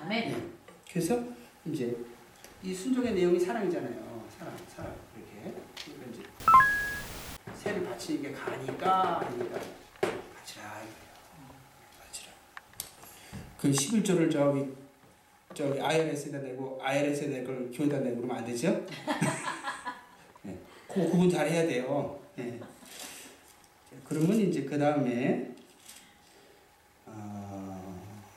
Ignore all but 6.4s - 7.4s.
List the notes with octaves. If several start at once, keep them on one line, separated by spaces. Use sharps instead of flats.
E6
C6
G#6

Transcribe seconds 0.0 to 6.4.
아멘. 예. 그래서 이제 이 순종의 내용이 사랑이잖아요. 사랑, 사랑 이렇게 그러니까 이제